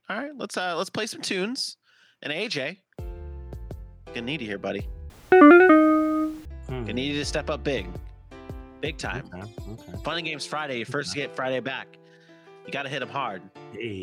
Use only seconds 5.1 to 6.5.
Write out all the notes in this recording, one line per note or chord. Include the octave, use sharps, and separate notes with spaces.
F#4
D4
F4
F#4
D#4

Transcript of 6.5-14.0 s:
Hmm. Gonna need you to step up big, big time. Okay, okay. Fun and games Friday. Your first get Friday back. You gotta hit him hard. Hey.